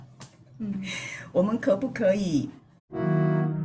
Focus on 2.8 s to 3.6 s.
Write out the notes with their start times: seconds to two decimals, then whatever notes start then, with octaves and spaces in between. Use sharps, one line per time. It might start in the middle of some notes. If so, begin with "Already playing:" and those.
2.93 D#3 F#3 A#3 E4 F#4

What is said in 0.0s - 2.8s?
嗯，我们可不可以，